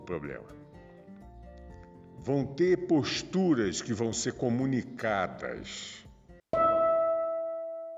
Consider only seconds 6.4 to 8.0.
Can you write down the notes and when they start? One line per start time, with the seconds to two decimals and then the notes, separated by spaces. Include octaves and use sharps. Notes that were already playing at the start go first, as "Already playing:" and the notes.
6.53 E5